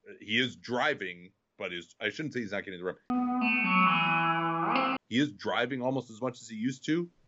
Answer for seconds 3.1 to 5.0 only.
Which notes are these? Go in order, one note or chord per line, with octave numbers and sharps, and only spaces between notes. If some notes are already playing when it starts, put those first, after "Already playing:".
Already playing: B3
A3
F#3
E3
B3
C4